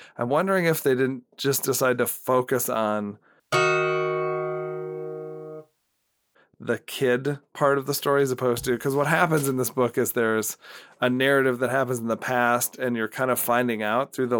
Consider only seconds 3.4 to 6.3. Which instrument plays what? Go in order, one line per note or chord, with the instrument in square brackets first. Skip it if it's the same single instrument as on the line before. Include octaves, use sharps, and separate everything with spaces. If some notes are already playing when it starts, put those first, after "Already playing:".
[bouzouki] D#3 F#4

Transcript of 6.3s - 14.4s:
the kid part of the story as opposed to because what happens in this book is there's a narrative that happens in the past and you're kind of finding out through the